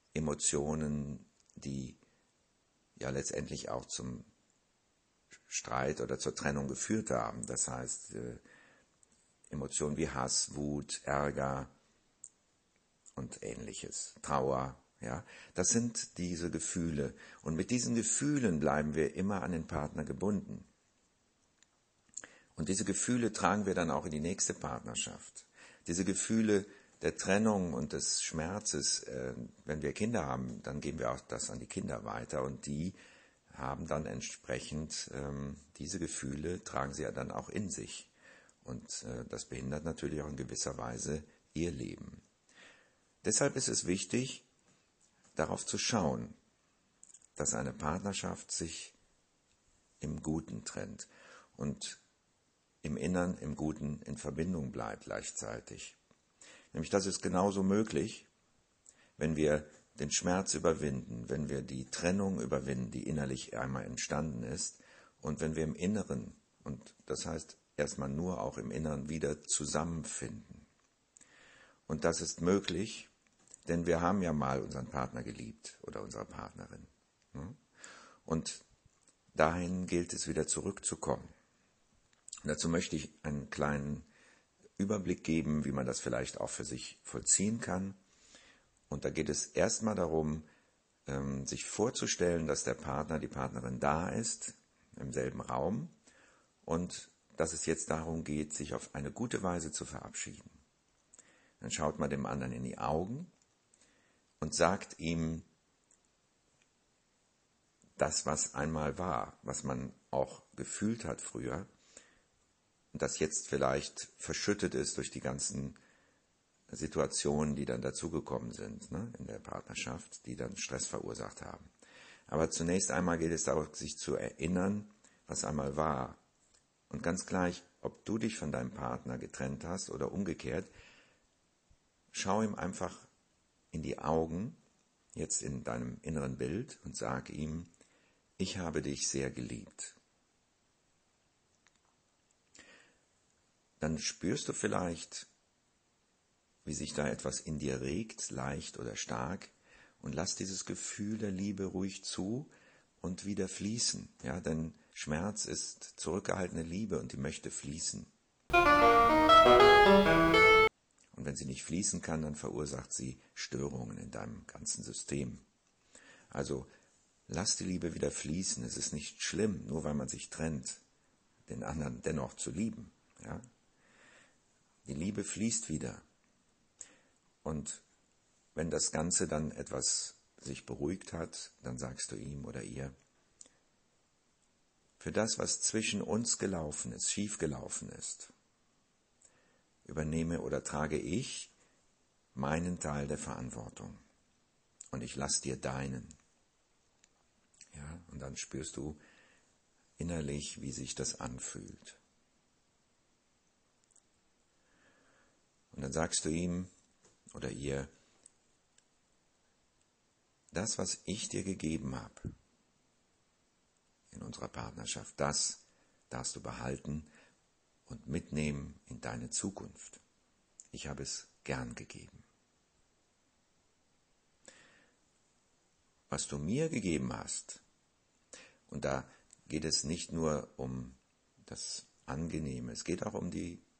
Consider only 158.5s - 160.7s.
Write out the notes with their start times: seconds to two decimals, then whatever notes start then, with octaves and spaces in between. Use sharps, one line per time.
158.54 F4
158.66 D4
158.82 A#3
159.09 D#4
159.29 E5
159.45 B2
159.60 G#4
159.86 G3
160.05 E3
160.34 A4